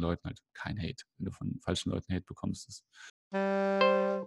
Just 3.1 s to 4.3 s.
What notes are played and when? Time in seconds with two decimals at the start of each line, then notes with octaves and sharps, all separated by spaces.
3.34 G3
3.81 C5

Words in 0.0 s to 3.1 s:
Leuten halt kein Hate. Wenn du von falschen Leuten Hate bekommst, das